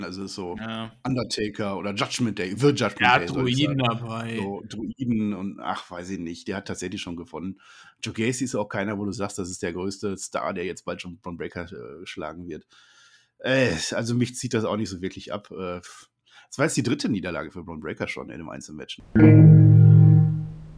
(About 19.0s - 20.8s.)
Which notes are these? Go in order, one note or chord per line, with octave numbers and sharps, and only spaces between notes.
A2 D#3